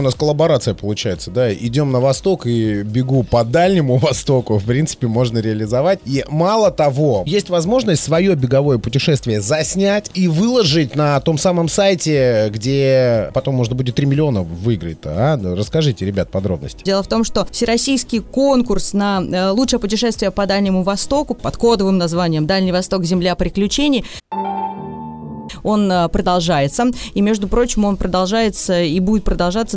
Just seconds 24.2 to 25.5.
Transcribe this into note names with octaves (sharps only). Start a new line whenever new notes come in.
G3 A5
G5
A5
D#2
D2